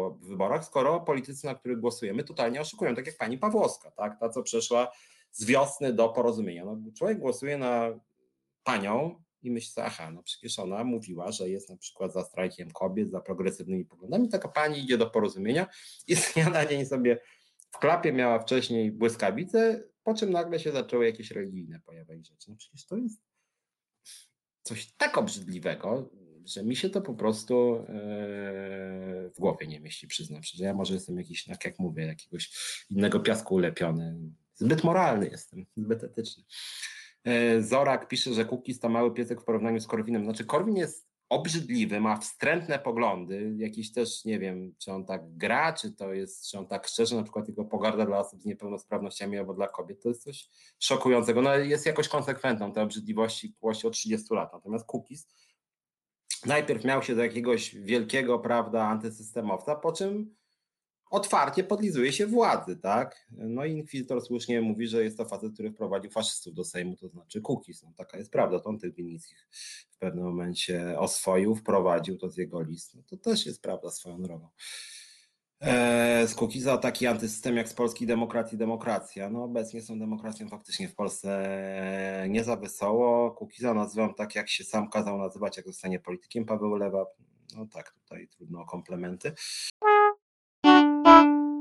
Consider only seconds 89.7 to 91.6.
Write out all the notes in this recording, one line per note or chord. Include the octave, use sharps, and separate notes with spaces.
G#4
D4 F#4
D4 E4